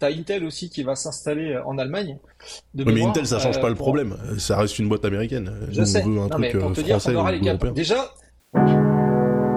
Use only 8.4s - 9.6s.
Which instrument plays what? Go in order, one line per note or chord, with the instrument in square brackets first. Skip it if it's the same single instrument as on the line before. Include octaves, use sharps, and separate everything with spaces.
[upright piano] E2 D3 G#3 B3 F#4 [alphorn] B2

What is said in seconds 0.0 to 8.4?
T'as Intel aussi qui va s'installer euh, en Allemagne. De mais Intel, ça change pas le problème. Ça reste une boîte américaine. Je sais. On veut un truc pour te dire aura les Déjà,